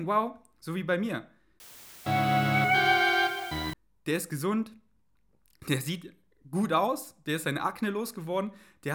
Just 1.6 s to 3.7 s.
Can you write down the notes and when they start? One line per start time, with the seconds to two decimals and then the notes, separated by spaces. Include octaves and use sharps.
2.06 G#2 C#3 E4 F#5
2.74 F4 G4 G5
3.51 D#2 B5